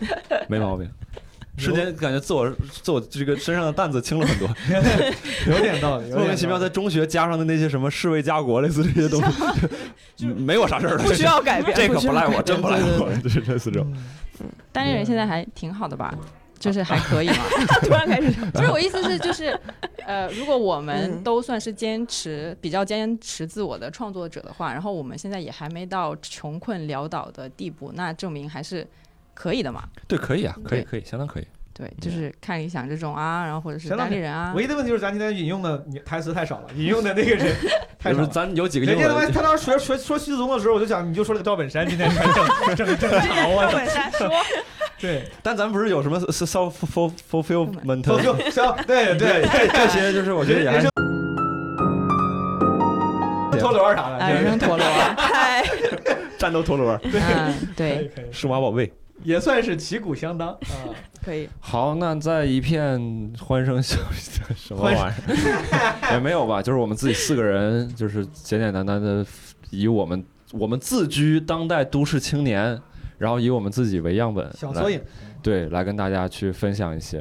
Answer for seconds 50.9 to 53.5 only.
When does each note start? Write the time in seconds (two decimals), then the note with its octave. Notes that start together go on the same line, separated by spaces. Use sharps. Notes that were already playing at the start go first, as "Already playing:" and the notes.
50.96 F2 C#3 E3 F6
51.37 E6
51.78 G#1 F#2 C#3 F#3 D#6
52.10 D6
52.19 D#6
52.60 G2 D#3 F#3 A3 C4 D#6
52.80 A#5
53.01 A#5
53.22 G#5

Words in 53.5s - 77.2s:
人生。陀螺啥的，啊，人生陀螺，嗨，战斗陀螺，对，可以对，可以，数码宝贝。也算是旗鼓相当 啊。可以，好，那在一片欢声笑语的什么玩意儿也没有吧？就是我们自己四个人，就是简简单单的以我们我们自居当代都市青年，然后以我们自己为样本，来小缩影，对，来跟大家去分享一些。